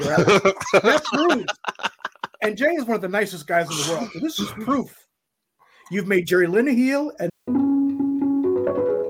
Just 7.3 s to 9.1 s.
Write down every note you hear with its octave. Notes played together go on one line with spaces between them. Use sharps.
B3
C#4
C#4
C#4
F#4
B4
C#5
B4
G#4